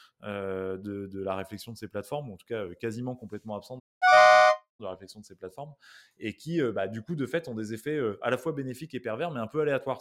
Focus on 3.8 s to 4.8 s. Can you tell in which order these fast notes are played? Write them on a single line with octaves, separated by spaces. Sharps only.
F#5 D6 D#5 C6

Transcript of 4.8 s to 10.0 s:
de la réflexion de ces plateformes, et qui, euh, bah, du coup, de fait, ont des effets à la fois bénéfiques et pervers, mais un peu aléatoires.